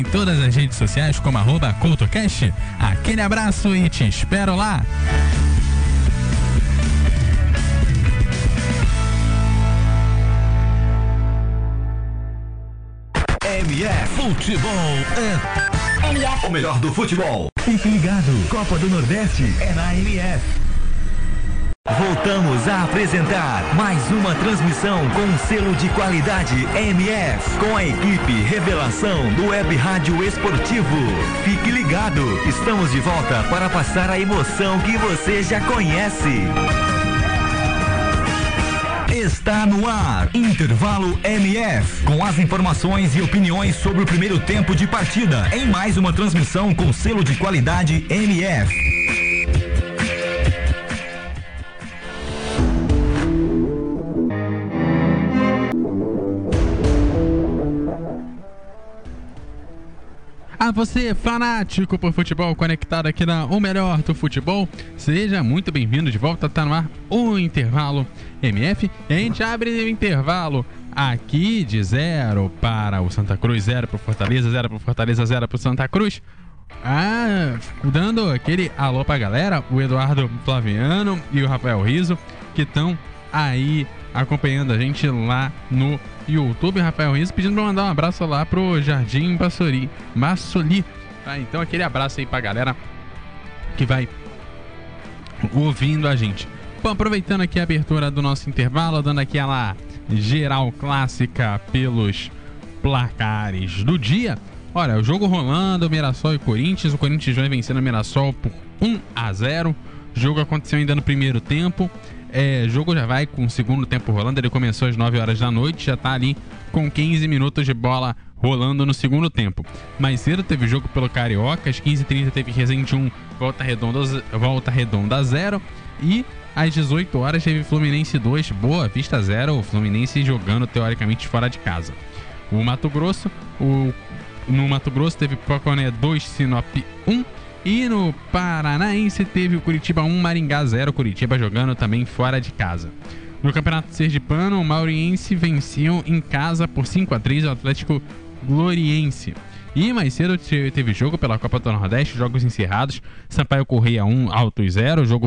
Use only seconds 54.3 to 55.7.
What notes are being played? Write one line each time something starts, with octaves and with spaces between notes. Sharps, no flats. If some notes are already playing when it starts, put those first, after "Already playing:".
Already playing: G#2 D#3 G#3
E2 C#3 E3 G3 C4
B2 G#3 C4 C5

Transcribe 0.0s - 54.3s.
todas as redes sociais como arroba CoutoCast. Aquele abraço e te espero lá! MF Futebol é o melhor do futebol. Fique ligado, Copa do Nordeste é na MF. Voltamos a apresentar mais uma transmissão com selo de qualidade MF, com a equipe Revelação do Web Rádio Esportivo. Fique ligado, estamos de volta para passar a emoção que você já conhece. Está no ar, Intervalo MF, com as informações e opiniões sobre o primeiro tempo de partida, em mais uma transmissão com selo de qualidade MF.